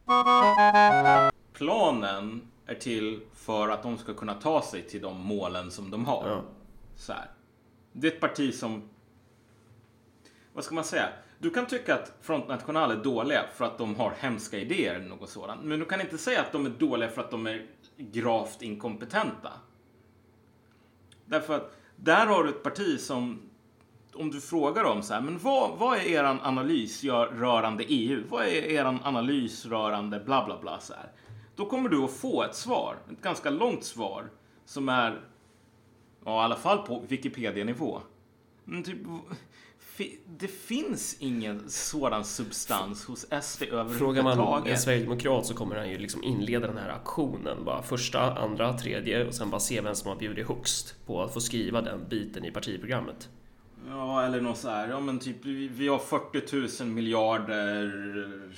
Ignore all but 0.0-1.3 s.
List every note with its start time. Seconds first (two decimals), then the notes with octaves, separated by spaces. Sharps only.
0.09 B3 C#6
0.25 B3 C#6
0.41 G#3 B5
0.57 G#3 G#5
0.73 G#3 G#5
0.90 C#3 F#5
1.04 C#4 F#5
1.14 E5